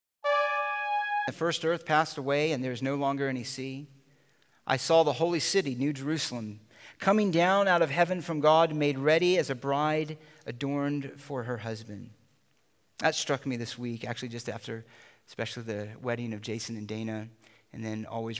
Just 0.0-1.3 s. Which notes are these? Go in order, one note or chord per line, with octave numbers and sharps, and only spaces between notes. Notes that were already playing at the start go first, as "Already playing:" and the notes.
D5 G#5